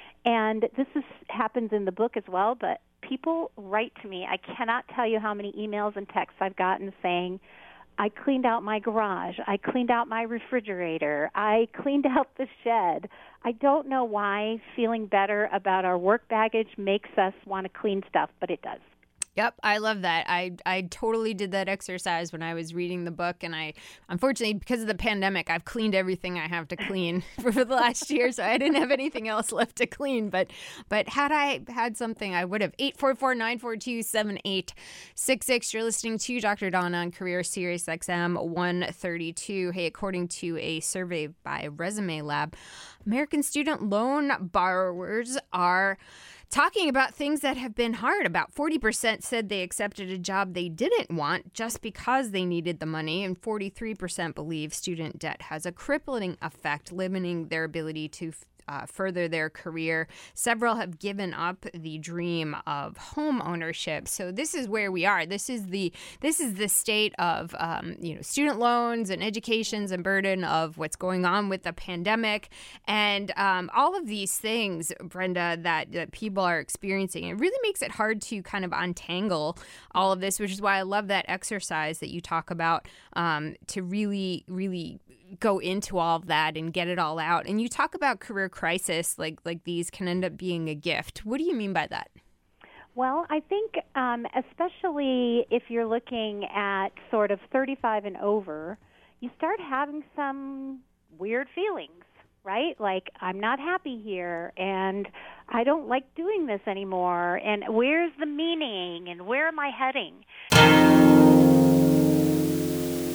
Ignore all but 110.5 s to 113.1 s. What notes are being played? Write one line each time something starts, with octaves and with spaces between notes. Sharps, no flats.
F2 D#3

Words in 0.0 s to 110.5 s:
And this is, happens in the book as well, but people write to me. I cannot tell you how many emails and texts I've gotten saying, I cleaned out my garage. I cleaned out my refrigerator. I cleaned out the shed. I don't know why feeling better about our work baggage makes us want to clean stuff, but it does. Yep, I love that. I I totally did that exercise when I was reading the book, and I unfortunately because of the pandemic, I've cleaned everything I have to clean for the last year, so I didn't have anything else left to clean. But but had I had something, I would have. Eight four four nine four two seven eight six six. You're listening to Dr. Donna on Career Sirius XM one thirty two. Hey, according to a survey by Resume Lab, American student loan borrowers are talking about things that have been hard. About 40% said they accepted a job they didn't want just because they needed the money, and 43% believe student debt has a crippling effect, limiting their ability to uh, further their career. Several have given up the dream of home ownership. So this is where we are. This is the this is the state of um, you know student loans and educations and burden of what's going on with the pandemic and um, all of these things, Brenda, that, that people are experiencing. It really makes it hard to kind of untangle all of this, which is why I love that exercise that you talk about um, to really, really go into all of that and get it all out. And you talk about career crisis, like like these can end up being a gift. What do you mean by that? Well, I think um, especially if you're looking at sort of 35 and over, you start having some weird feelings, right? Like I'm not happy here, and I don't like doing this anymore, and where's the meaning, and where am I heading?